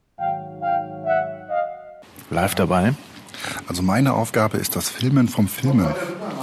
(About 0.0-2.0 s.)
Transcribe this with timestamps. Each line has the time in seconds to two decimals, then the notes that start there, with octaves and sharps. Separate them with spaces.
0.17 G#2 D#3 F#3 F5 G5
0.62 F5 G5
1.05 E5 F#5
1.49 D#5 F5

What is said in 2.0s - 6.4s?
live dabei. Also meine Aufgabe ist das Filmen vom Filmen.